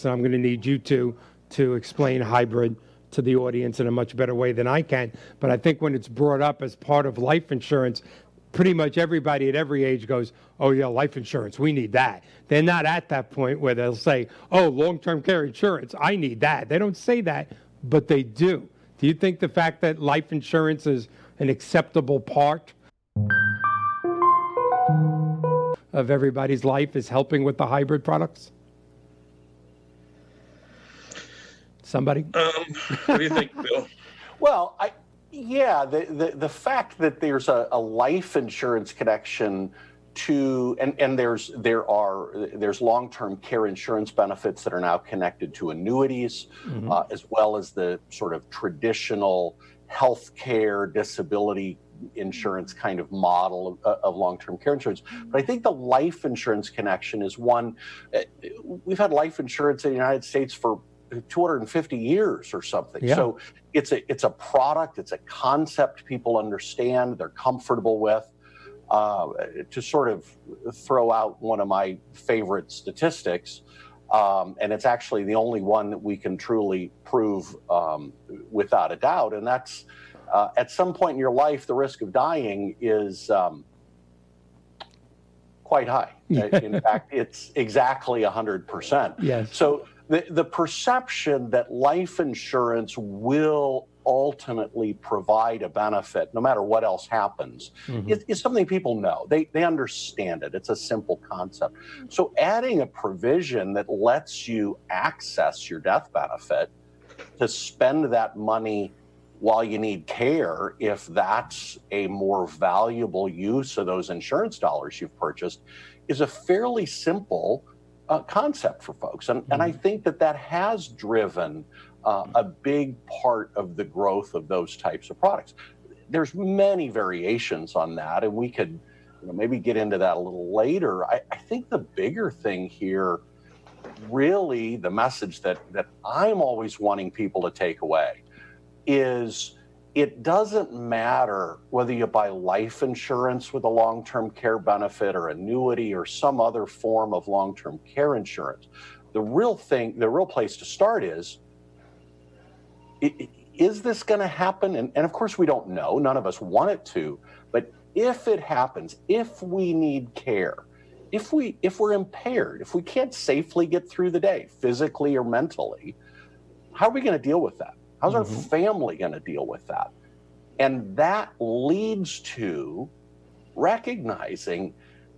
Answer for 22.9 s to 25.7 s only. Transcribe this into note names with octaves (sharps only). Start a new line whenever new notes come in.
G#2
G6
D6
F4
C6
B4
F#5
D#3
B4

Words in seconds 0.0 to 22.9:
And I'm going to need you to to explain hybrid to the audience in a much better way than I can. But I think when it's brought up as part of life insurance, pretty much everybody at every age goes, Oh, yeah, life insurance, we need that. They're not at that point where they'll say, Oh, long term care insurance, I need that. They don't say that, but they do. Do you think the fact that life insurance is an acceptable part